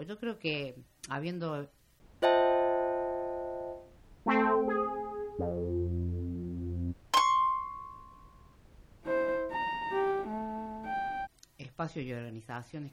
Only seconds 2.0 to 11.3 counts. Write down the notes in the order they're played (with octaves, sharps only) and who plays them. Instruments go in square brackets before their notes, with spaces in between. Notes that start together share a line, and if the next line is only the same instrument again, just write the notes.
[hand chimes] F4 C5 D#5 E5 G5 A5
[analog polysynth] A3 C4 G5
G#4
F2
[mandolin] C6 C#6
[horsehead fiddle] E4 C5
A#5
G4
A3
G5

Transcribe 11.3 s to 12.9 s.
espacios y organizaciones